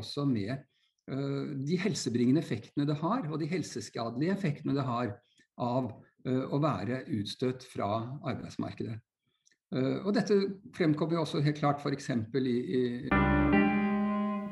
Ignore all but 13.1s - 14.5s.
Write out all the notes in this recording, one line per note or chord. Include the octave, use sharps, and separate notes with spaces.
C#2 G3 D4
G#3 G4